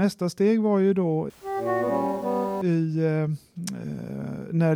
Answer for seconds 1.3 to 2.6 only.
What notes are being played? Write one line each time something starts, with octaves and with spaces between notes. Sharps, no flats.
G4
A#2
F#4
B3
G3 C#4
G3 B3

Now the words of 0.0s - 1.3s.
nästa steg var ju då